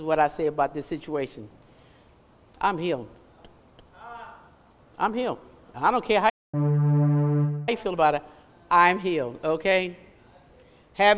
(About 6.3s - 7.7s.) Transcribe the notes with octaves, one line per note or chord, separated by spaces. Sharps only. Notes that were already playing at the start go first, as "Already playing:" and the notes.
D3